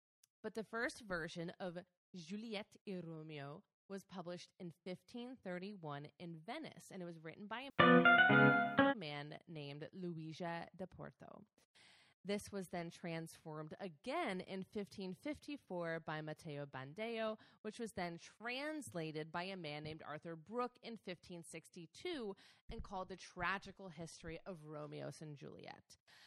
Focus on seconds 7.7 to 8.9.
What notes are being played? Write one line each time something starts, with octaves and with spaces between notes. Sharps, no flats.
F3 B3 D5
F5
F#5
C#3 G#3 B3 F5
C#4